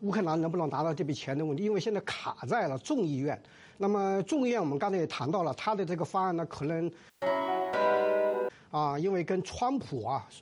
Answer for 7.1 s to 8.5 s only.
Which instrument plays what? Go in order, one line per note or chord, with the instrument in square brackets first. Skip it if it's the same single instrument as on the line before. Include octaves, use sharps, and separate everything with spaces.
[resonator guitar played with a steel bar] F#3 E4 [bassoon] C#4
[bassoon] F#4
[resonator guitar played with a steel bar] G3 G#3 B4 [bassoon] D#4
[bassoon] B2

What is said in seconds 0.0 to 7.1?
乌克兰能不能拿到这笔钱的问题？因为现在卡在了众议院，那么众议院我们刚才也谈到了，他的这个方案呢，可能